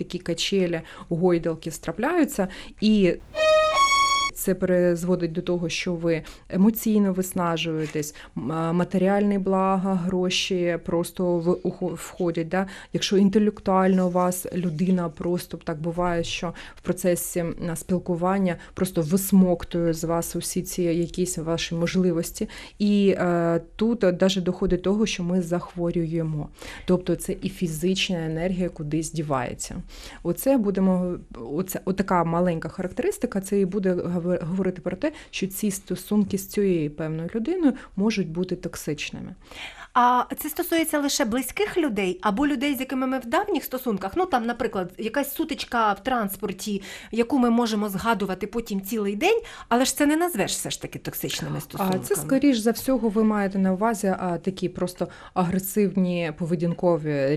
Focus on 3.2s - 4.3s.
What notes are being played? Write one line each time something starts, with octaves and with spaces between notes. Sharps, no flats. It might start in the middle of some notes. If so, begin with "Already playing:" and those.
D#5
C#6